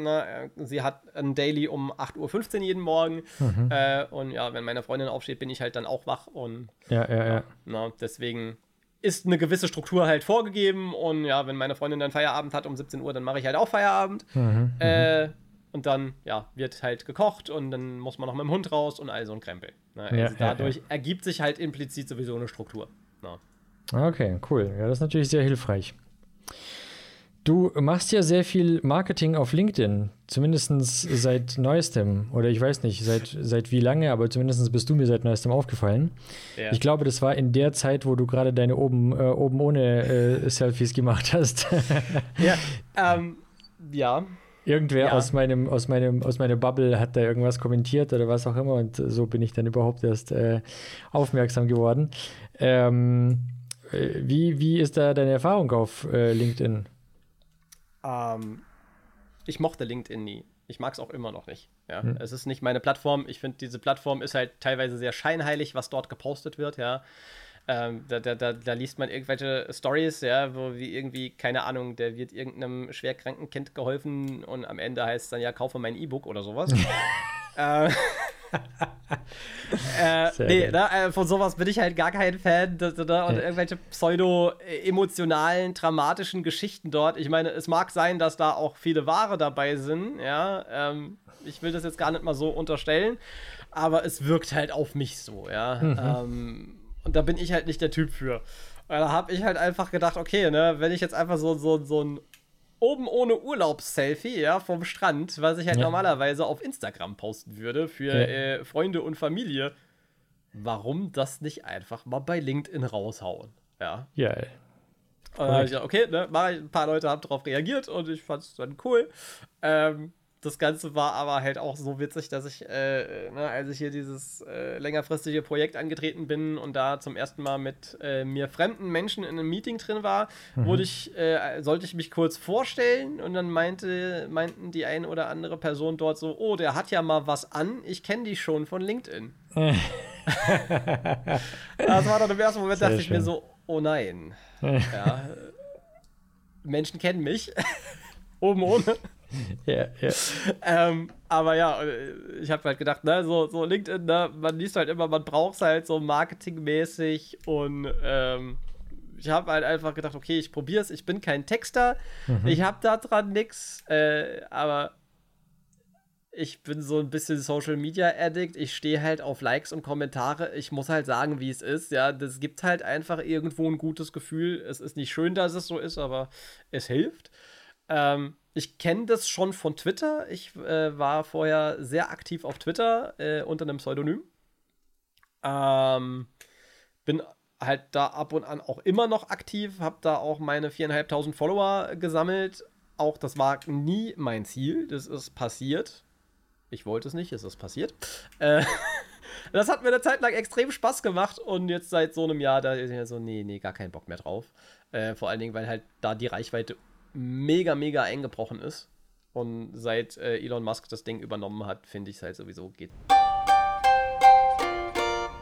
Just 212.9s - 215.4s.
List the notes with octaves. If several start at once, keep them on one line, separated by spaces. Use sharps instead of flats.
D5 G5 D6
D5 G5 D6
C5 G5 C6
C5 G5 C6
F4 A#4 D5
F4 A#4 D5